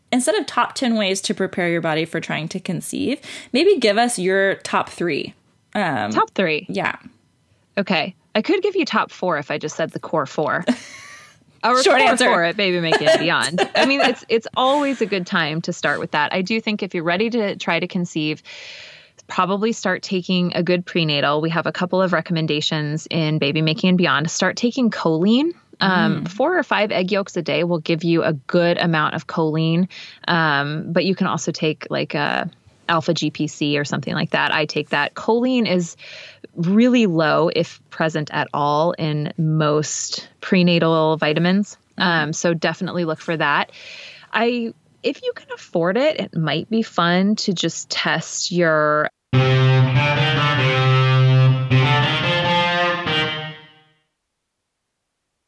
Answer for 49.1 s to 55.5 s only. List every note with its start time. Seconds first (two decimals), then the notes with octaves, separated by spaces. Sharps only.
49.34 C3
49.95 D3
50.16 D#3
50.37 D3
50.58 C3
51.71 C3
51.82 D3
52.03 D#3
52.23 F3
52.44 F3
53.07 D#3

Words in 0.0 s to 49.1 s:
instead of top 10 ways to prepare your body for trying to conceive, maybe give us your top three. Um, top three? Yeah. Okay. I could give you top four if I just said the core four. Our Short core answer. four at Baby Making and Beyond. I mean, it's it's always a good time to start with that. I do think if you're ready to try to conceive, probably start taking a good prenatal. We have a couple of recommendations in Baby Making and Beyond. Start taking choline. Um, mm. Four or five egg yolks a day will give you a good amount of choline, um, but you can also take like a alpha GPC or something like that. I take that. Choline is really low, if present at all, in most prenatal vitamins. Um, so definitely look for that. I, if you can afford it, it might be fun to just test your.